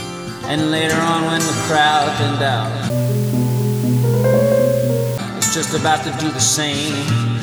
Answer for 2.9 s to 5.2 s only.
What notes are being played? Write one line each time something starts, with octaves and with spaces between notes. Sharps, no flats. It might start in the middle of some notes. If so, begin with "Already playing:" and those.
Already playing: B2 D5
G#3
B2
G#3
B2
G#3 A#4
B4
C5
A3 C#5
C5
B2
B2
A#4